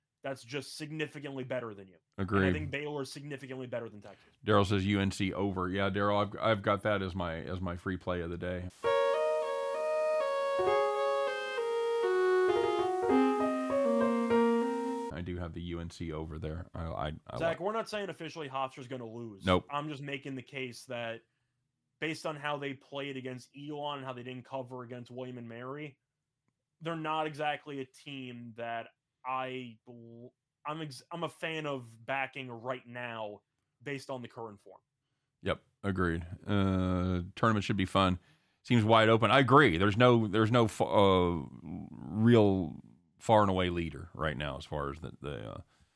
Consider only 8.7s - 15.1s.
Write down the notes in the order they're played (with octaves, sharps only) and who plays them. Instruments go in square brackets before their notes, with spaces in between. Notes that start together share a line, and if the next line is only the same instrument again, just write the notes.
[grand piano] A#4 [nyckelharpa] C#5
[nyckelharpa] D#5
C#5
D#5
C#5
[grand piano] F#4
[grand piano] G#4 [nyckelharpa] C#5
[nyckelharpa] C#5
C5
A#4
F#4
[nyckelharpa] F4 [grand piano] G#4
[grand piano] A#4
G#4
F#4
A#4
[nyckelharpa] C4 [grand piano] G#4
[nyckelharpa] C4 [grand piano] D#5
[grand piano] C#5
[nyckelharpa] A#3
[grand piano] C5
[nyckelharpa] A#3 [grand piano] A#4
[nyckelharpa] C4